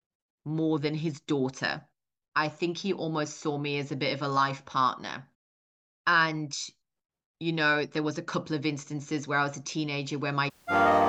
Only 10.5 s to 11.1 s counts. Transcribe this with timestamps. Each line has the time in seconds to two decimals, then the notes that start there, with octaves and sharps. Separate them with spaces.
10.68 G2 F3 A#3 F5
10.85 D#5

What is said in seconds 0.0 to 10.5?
more than his daughter. I think he almost saw me as a bit of a life partner. And, you know, there was a couple of instances where I was a teenager where my